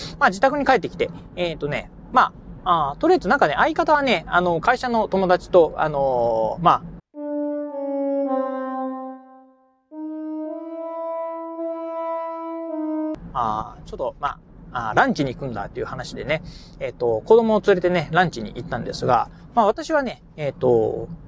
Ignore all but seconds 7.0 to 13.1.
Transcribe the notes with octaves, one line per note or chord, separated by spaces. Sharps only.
D4
C#4
C4
D#4
E4
E4
D#4